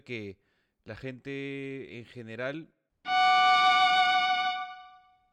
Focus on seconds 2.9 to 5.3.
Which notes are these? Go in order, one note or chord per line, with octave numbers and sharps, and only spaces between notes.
F#5 D6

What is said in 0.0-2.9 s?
que la gente en general,